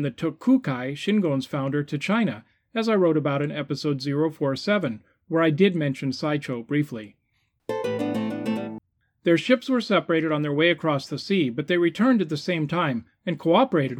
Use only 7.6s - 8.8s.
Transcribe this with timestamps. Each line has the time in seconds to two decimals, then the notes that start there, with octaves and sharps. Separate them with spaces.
7.69 A4 C5
7.84 A2 E3 G4 B4
7.99 B3 D4
8.14 A3 C4
8.30 B3 D4
8.46 A3 C4
8.56 G3 B3